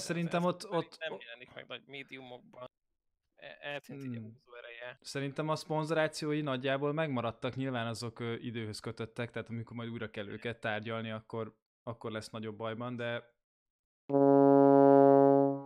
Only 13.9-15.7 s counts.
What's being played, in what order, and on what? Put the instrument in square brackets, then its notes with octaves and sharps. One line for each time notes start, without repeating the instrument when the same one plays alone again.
[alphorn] C#3